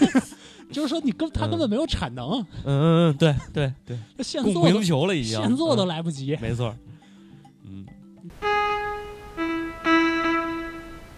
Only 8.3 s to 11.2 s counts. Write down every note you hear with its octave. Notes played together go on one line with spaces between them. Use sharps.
G#4
E4
E4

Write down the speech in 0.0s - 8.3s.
就是说你根他根本没有产能，嗯嗯嗯，对对对，他现供不做都应求了已经，现做都嗯来不及。没错，嗯，